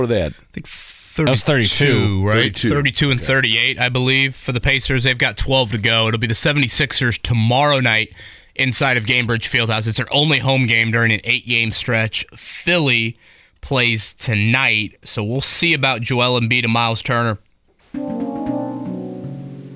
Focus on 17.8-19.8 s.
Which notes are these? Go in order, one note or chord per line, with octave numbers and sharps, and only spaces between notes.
C4 D4
F#3 A#3
C#4
D#4
B2 C4 D4
F#3 B3
C#3